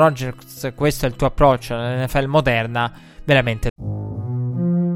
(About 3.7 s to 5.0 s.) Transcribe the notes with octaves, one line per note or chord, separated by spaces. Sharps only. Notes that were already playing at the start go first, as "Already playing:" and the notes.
G#1
B2
F3